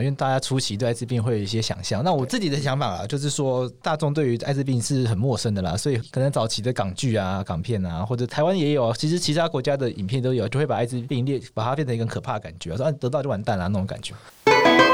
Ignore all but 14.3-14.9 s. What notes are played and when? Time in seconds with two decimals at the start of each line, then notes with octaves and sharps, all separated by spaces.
14.47 A4
14.51 B4
14.65 B3 E4
14.79 C5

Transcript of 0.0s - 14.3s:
因为大家初期对艾滋病会有一些想象。那我自己的想法啊，就是说大众对于艾滋病是很陌生的啦，所以可能早期的港剧啊、港片啊，或者台湾也有，其实其他国家的影片都有，就会把艾滋病列，把它变成一个可怕的感觉，说啊得到就完蛋了那种感觉。